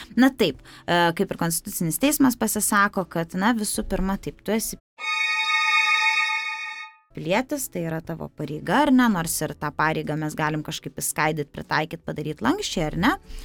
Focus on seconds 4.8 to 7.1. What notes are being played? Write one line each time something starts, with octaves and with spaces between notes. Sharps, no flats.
A5 D#6 A#6 C#7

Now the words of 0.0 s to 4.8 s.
na taip, e, kaip ir Konstitucinis teismas pasisako, kad, na, visų pirma, taip, tu esi